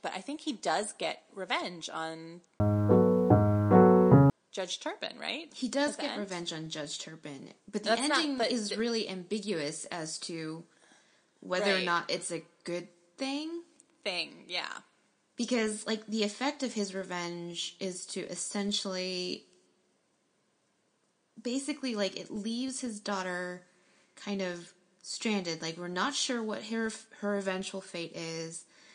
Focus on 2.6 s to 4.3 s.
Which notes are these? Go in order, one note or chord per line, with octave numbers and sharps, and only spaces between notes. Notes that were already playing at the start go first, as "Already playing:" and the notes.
Already playing: G#2
F#3 B3 F#4 A4
G#2
F#3 B3 F#4 A4
C#3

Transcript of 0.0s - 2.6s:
But I think he does get revenge on